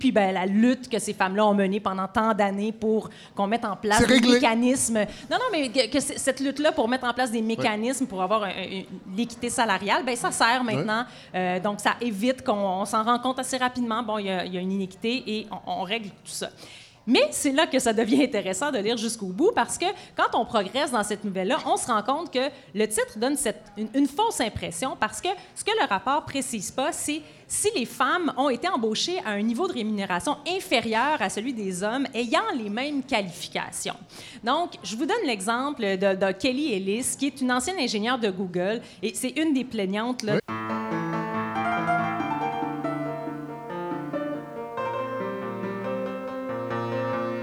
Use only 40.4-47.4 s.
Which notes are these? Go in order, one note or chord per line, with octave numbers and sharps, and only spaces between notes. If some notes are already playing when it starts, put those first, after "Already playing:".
A2
A3
E3
A3
A2
A2 G5
F5
G5
E3
F5
A2
G5
D3 G5
A5
A#3 G5
G5
D3
D3 E5
A#3
D3
A#3
F3
D3
D3 D5
A#3
A#3
A#2 C5
A#4
C5
C4
G3
A#2
G3
C4
C4
C4
A#2
A#2
C4
A#2